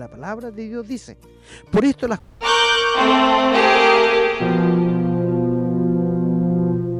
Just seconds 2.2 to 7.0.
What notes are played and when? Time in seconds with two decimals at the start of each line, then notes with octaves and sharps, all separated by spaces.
2.42 A#4 C#6 D6 F#6 G6
2.95 A3 C4
3.53 A3 A#3 G4 G#4 A#4
4.39 B2 F3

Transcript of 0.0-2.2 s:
la palabra de Dios dice. Por esto las